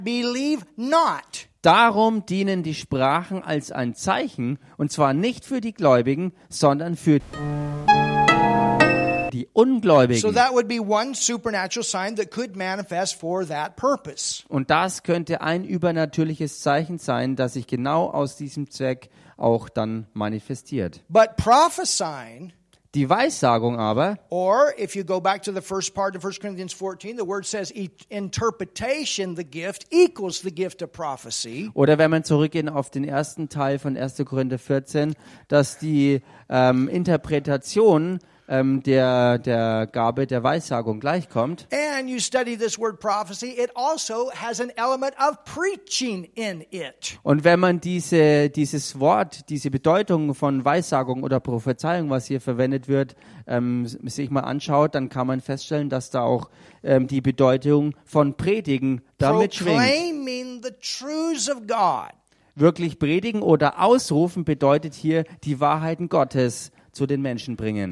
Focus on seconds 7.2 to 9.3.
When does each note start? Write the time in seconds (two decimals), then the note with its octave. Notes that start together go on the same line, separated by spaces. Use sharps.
7.33 D3 D#5
7.88 D3 A3 G4 G#5
8.28 G#2 C3 E3 G#3 A#3 D4 E5
8.80 C4 D#4 F4 E7